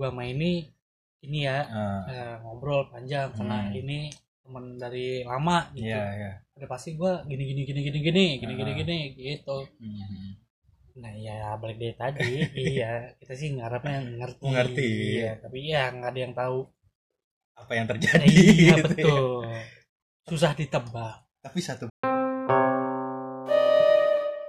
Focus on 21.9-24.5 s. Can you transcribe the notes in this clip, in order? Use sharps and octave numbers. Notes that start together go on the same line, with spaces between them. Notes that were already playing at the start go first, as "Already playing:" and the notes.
C4
C3 C#5
D5 D#5